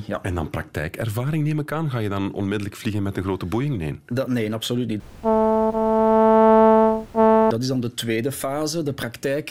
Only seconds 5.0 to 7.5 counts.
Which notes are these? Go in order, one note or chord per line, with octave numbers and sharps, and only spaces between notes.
A3
A3
A3